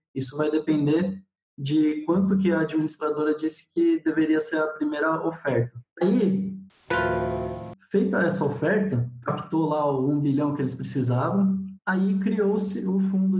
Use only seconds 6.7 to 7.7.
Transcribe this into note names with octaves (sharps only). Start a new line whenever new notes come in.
D2 A2 C3 D#3 F3 F4 B4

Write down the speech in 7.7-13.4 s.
feita essa oferta, captou lá o 1 bilhão que eles precisavam, aí criou-se o fundo